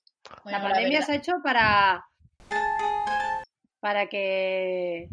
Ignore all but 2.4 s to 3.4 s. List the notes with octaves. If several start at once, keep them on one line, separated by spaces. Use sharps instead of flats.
G#4 A5
G#4
C5 G#5
A5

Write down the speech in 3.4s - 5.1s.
para que...